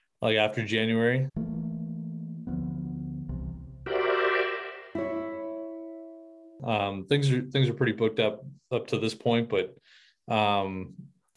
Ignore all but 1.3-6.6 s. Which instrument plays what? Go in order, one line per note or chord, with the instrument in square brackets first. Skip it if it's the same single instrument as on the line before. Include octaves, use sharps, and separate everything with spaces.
[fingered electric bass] E3 A3 A#3
D2 F3 B3
C2 C3 E3
[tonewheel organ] F#4 G4 A#4 C5 D5 E5
[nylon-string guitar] E4 C#5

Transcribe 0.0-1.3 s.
like after January.